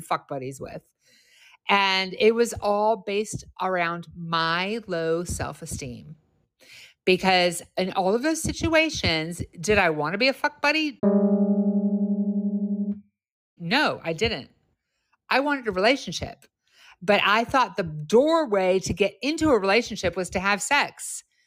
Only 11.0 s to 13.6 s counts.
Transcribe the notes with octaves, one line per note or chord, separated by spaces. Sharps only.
G3 G#3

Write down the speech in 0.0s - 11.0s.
fuck buddies with. And it was all based around my low self esteem. Because in all of those situations, did I want to be a fuck buddy?